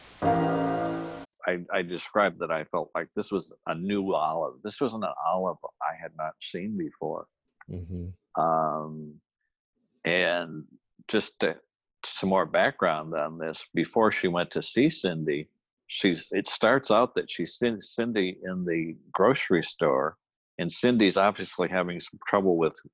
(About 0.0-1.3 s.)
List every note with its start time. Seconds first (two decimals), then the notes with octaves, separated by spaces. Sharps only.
0.22 A1 C#4 G4 A#4 F5 A#5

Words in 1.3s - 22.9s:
I I described that I felt like this was a new olive. This wasn't an olive I had not seen before. hmm Um, and just to, some more background on this, before she went to see Cindy, she's it starts out that she sees Cindy in the grocery store, and Cindy's obviously having some trouble with